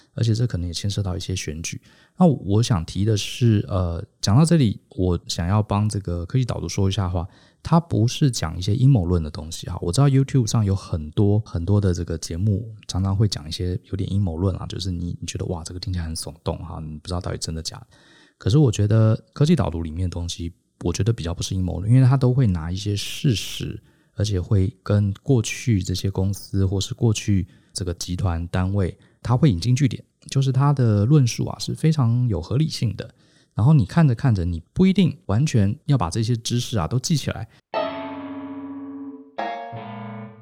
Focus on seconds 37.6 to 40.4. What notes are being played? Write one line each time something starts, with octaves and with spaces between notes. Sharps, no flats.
C4 C#4 A4 D#5 E5 A5
A#3 C#5 G#5
A#2 A4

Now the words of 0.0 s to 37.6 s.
而且这可能也牵涉到一些选举。那我想提的是，呃，讲到这里，我想要帮这个科技导读说一下话。它不是讲一些阴谋论的东西哈，我知道 YouTube 上有很多很多的这个节目，常常会讲一些有点阴谋论啊，就是你你觉得哇，这个听起来很耸动哈，你不知道到底真的假的。可是我觉得科技导读里面的东西，我觉得比较不是阴谋论，因为它都会拿一些事实，而且会跟过去这些公司或是过去这个集团单位，它会引经据典，就是它的论述啊是非常有合理性的。然后你看着看着，你不一定完全要把这些知识啊都记起来。